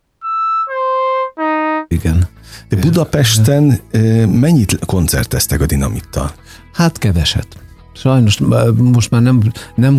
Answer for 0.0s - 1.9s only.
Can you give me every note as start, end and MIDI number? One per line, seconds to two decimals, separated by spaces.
0.24 0.64 88
0.70 1.25 72
1.39 1.80 63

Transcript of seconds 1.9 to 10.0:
igen. De Budapesten mennyit koncerteztek a Dinamittal? Hát keveset. Sajnos most már nem, nem